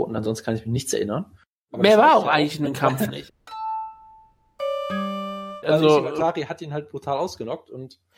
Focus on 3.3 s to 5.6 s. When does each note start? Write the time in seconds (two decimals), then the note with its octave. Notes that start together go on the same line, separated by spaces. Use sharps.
3.47 A5 E6
4.60 C#5 D5
4.90 G3 D6 D#6 G#6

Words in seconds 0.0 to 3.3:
und ansonsten kann ich mich nichts erinnern. Aber Mehr war auch eigentlich in dem Kampf nicht.